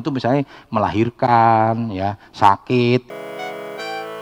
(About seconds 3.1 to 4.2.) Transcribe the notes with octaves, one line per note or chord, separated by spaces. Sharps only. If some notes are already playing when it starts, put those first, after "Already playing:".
Already playing: C#3 E3 G#3
F#5
A2 E3 A3 G5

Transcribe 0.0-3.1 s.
itu misalnya melahirkan ya sakit